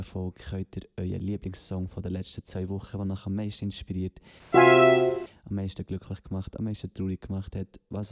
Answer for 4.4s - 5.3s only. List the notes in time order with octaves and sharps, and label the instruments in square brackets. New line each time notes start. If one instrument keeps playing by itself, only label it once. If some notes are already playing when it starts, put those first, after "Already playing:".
[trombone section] C3 [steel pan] F4 F5 G#5 [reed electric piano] F#4 [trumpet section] E5